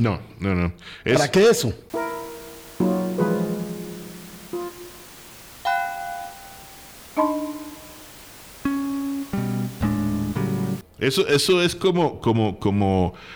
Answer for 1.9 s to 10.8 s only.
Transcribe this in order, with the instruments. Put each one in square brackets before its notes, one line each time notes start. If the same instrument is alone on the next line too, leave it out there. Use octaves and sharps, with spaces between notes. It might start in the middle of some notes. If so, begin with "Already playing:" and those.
[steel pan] E4 A#4
F#3 A#3 D#4 F4
E3 F3 G#3 F4 G#4 B4
F4
[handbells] F5 G5 B5 F#6
[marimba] D4 D#4 D#5 A5 B5 C6
[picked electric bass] C#4
B2 G3
D#1 A2 G#3 D4
A2 C#3 F#3 G3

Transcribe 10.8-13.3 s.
Eso, eso es como, como, como